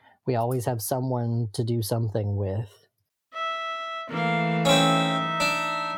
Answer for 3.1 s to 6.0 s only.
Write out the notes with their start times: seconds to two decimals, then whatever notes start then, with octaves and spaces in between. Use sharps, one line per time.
3.33 E5
4.09 E3 A3 A#3 F5
4.65 C4 C#4 D#4 E5
5.40 D4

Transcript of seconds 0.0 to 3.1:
We always have someone to do something with.